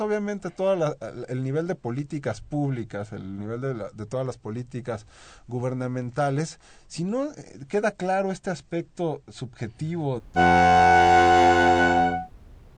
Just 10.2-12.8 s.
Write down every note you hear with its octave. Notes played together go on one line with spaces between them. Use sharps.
F2 F#5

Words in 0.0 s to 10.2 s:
obviamente todo el nivel de políticas públicas, el nivel de, de todas las políticas gubernamentales, si no eh, queda claro este aspecto subjetivo